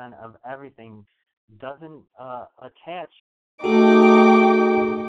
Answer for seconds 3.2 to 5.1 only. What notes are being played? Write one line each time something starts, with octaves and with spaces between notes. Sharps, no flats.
A3 D#4 F#4 G#4 A4 G5 D6